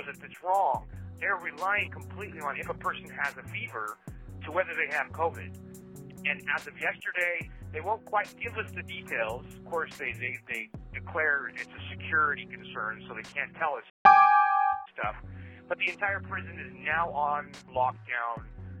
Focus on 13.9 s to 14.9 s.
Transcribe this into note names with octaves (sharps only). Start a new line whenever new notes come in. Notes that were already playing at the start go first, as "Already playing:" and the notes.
G5 G#5 D6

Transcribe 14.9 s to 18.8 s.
stuff. But the entire prison is now on lockdown